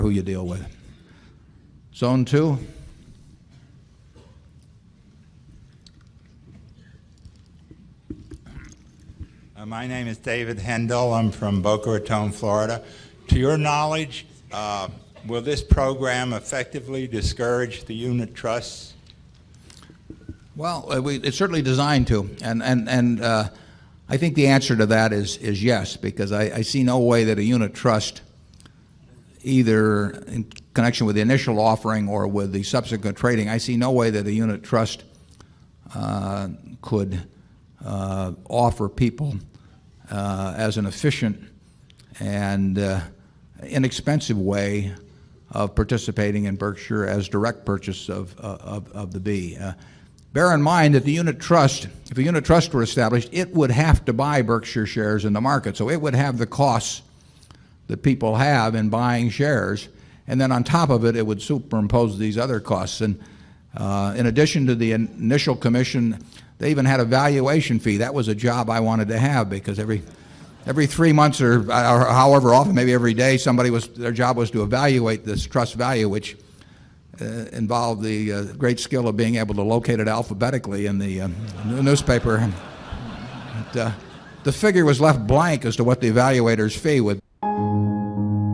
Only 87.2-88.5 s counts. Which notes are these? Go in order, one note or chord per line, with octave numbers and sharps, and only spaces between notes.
G#3 G#5
G#2
G#2
G#2
G#2
G#2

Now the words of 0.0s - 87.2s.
who you deal with. Zone two? Uh, My name is David Hendel. I'm from Boca Raton, Florida. To your knowledge, uh, will this program effectively discourage the unit trusts? Well, uh, we, it's certainly designed to, and and and uh, I think the answer to that is is yes, because I, I see no way that a unit trust, either in connection with the initial offering or with the subsequent trading, I see no way that a unit trust uh, could uh, offer people as an efficient and uh, inexpensive way of participating in Berkshire as direct purchase of, of, of the B. Uh, bear in mind that the unit trust, if a unit trust were established, it would have to buy Berkshire shares in the market. So it would have the costs that people have in buying shares. And then on top of it, it would superimpose these other costs. And uh, in addition to the initial commission, they even had a valuation fee. That was a job I wanted to have because every every three months or, or however often, maybe every day, somebody was their job was to evaluate this trust value, which uh, involved the uh, great skill of being able to locate it alphabetically in the, um, newspaper. But, uh, the figure was left blank as to what the evaluator's fee would